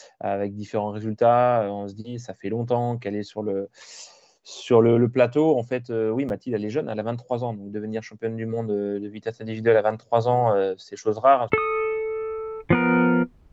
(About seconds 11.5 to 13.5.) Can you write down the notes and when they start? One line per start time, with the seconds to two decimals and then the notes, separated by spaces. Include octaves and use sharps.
11.53 A4 D#6
12.70 F3 B3 A#4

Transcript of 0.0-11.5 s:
avec différents résultats. On se dit, ça fait longtemps qu'elle est sur le, sur le, plateau, en fait, euh, oui, Mathilde, elle est jeune, elle a 23 ans. Donc, devenir championne du monde de, vitesse individuelle à 23 ans, euh, c'est chose rare.